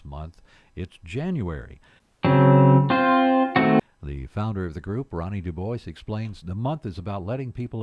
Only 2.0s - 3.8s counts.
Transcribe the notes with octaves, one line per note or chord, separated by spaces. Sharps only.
C#3 F#3 C4
C4 F4 C5
D#3 A3 C4 F#4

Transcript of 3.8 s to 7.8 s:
The founder of the group, Ronnie Du Bois, explains the month is about letting people